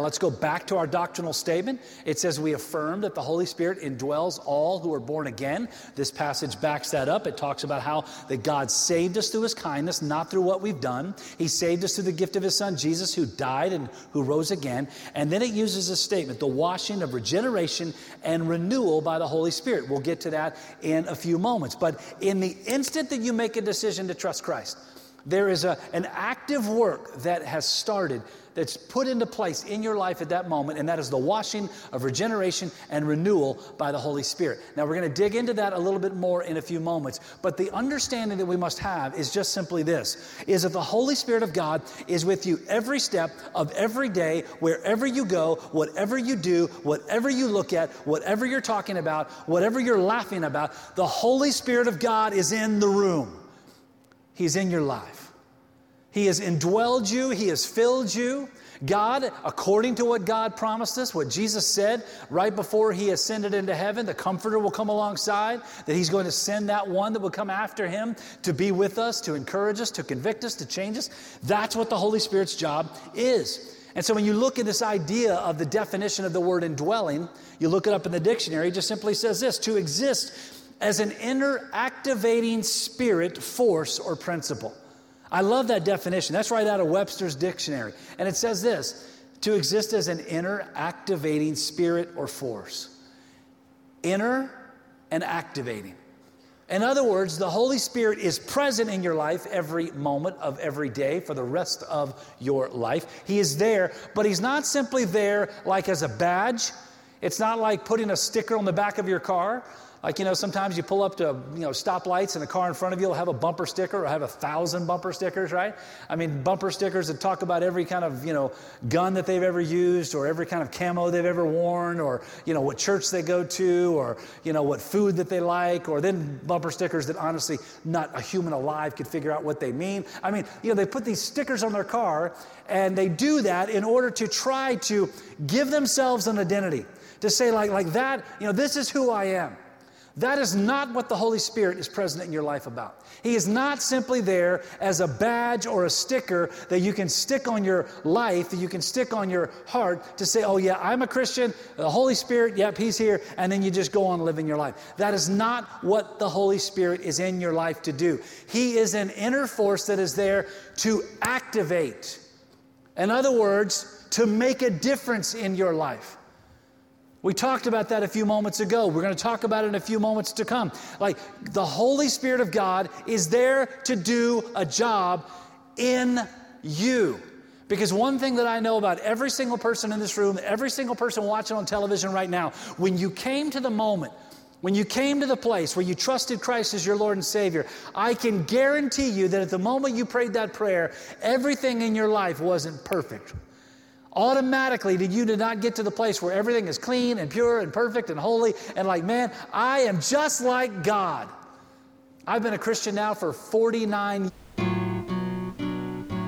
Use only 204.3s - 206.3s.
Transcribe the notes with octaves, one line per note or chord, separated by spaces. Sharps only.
A2 F#3 F4
B2 F#3
B2 F#3 D4
A2 F#3